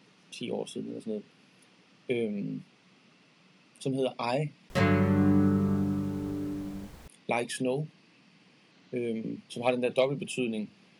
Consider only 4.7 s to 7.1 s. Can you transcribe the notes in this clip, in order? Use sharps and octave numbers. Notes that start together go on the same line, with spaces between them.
G2 D3 F#3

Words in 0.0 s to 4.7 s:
10 år siden, eller sådan noget. Øh, som hedder I